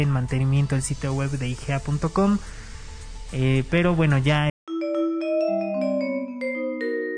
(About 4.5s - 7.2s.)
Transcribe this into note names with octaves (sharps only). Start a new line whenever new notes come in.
E4
D5
E4
E4 D#5
E5
G3
D#5
C4
D5
B3 C#5
B3
C5
D#4
F#4 A#4